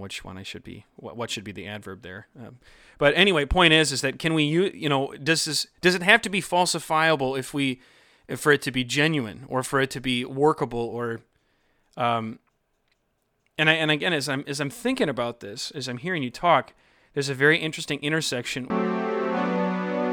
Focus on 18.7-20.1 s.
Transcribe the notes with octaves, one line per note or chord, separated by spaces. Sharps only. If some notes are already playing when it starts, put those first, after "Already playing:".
Already playing: F#3 A3 C4 G4
F#3 B3 D4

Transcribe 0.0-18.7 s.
which one I should be. What, what should be the adverb there? Um, but anyway, point is, is that can we use? You know, does this does it have to be falsifiable if we, if for it to be genuine or for it to be workable or, um, and I and again as I'm as I'm thinking about this, as I'm hearing you talk, there's a very interesting intersection